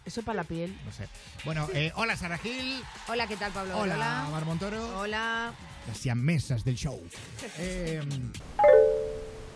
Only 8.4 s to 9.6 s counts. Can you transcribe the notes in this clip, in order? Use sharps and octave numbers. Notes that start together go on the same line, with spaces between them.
A4 C5 D5 G#5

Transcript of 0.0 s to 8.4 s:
Eso para la piel. No sé. Bueno, eh, hola Sara Gil. Hola, ¿qué tal, Pablo? Hola, Mar Montoro. Hola. Las siamesas del show. Eh,